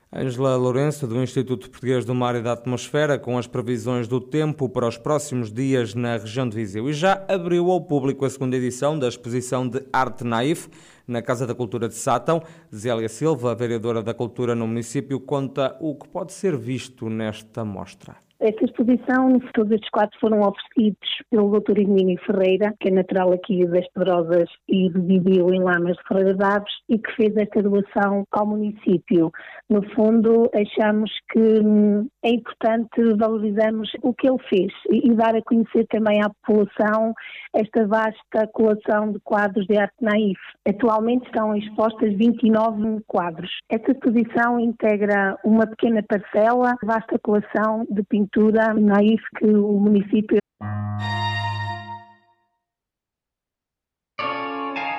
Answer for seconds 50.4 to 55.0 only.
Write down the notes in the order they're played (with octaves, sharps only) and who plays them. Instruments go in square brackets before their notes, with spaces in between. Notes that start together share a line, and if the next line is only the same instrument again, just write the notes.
[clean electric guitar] G#2
[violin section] F4 A#5 A#6
[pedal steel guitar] C#4 F4 A4 C#5 D5
D#4 A#4 F5 G#5 A5